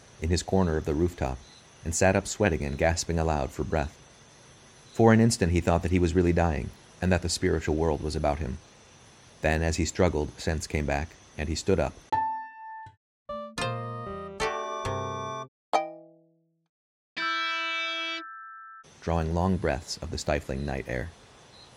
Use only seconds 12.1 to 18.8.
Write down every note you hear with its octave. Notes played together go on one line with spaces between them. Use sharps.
A5
A3 D5
A#2 G#3 A#3 F4 C5 D#5
E2 E3 G3
A3 C4 D4 F#4 G4 A4 D5 D6
G2 C3 A#4
E3 D#5 G5
E4 E6 G6 A6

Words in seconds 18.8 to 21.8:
drawing long breaths of the stifling night air.